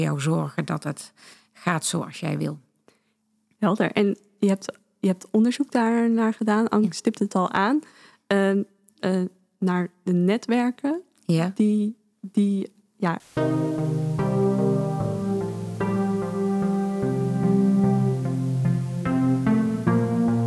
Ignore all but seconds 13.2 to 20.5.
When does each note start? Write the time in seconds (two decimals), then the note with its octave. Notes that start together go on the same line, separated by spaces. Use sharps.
13.37 C3 D#3 D#4
13.78 D#3
14.19 C3 G3 G4
14.58 D#3
15.00 A2
15.41 F3
15.80 F3 G3 G4
16.22 F3
16.62 F3
17.02 C3
17.43 F3
17.84 C3
18.25 F3
18.65 F3
19.05 C3 F3 C4
19.46 A#2 A3
19.87 A#2 F3 A#3
20.28 A#2